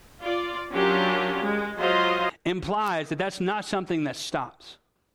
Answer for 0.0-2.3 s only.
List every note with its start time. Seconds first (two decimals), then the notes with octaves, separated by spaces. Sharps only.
0.22 F4 D5
0.72 F#3 C#4 D4 F4 G4 A#4
1.42 G#3
1.78 F#3 F4 C5 D#5 F5 C6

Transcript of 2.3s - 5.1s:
implies that that's not something that stops,